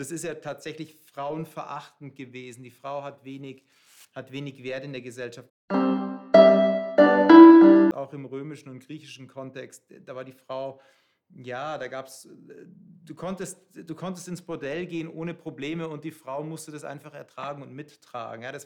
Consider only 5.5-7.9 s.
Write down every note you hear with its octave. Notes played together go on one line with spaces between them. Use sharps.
G3 C4
G3 C4 E5
G3 B3 D4 D5
E4
G3 D4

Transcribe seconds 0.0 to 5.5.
das ist ja tatsächlich frauenverachtend gewesen. Die Frau hat wenig, hat wenig Wert in der Gesellschaft,